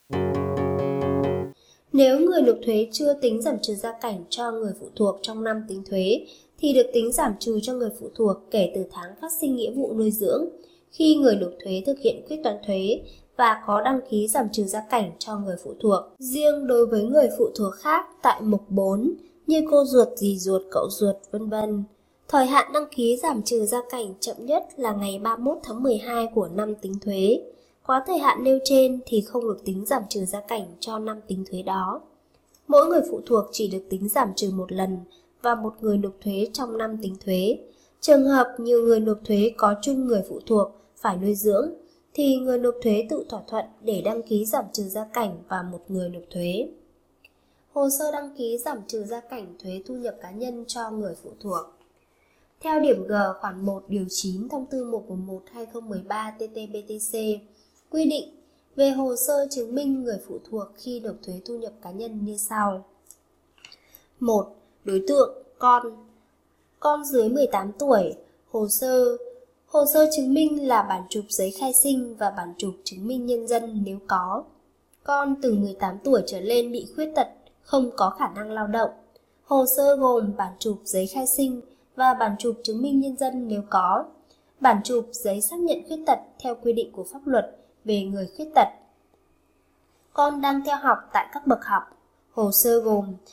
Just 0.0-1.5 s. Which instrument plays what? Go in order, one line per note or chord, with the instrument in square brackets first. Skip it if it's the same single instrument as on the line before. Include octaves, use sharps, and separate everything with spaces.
[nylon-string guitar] F#2 [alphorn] C#3
[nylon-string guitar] F#2
F#2
F#3
F#2
F#2